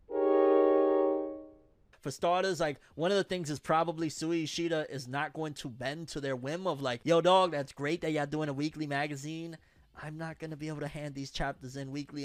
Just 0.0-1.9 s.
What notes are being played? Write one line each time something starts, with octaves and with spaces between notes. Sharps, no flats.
D#4 G4 G#4 A#4 C#5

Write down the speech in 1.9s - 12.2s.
For starters, like one of the things is probably Sui Ishida is not going to bend to their whim of like, yo, dog, that's great that y'all doing a weekly magazine. I'm not going to be able to hand these chapters in weekly.